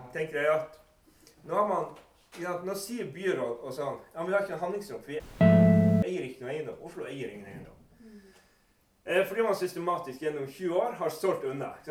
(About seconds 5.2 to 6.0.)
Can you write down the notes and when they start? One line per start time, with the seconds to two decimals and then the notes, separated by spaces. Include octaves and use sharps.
5.41 G#2 F3 A3 E5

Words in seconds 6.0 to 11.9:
eier ikke noe eiendom. Oslo eier ingen eiendom. Eh, fordi man systematisk gjennom 20 år har solgt unna.